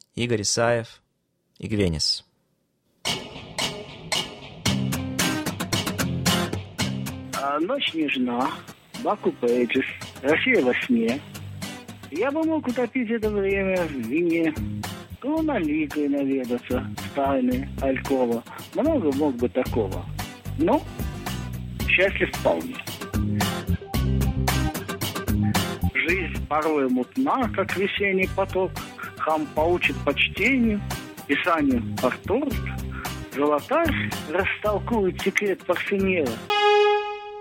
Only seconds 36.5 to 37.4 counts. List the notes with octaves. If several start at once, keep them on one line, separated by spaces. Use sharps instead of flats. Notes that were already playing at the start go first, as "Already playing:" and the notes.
Already playing: G#4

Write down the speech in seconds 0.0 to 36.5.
Игорь Исаев, Игвенис. А, ночь нежна, Баку Пейджес, Россия во сне. Я бы мог утопить это время в вине, колоналикой наведаться тайны Алькова. Много мог бы такого. Но счастлив вполне. Жизнь порой мутна, как весенний поток. Хам поучит почтению, писанию порторт. Золотарь растолкует секрет парфюмера.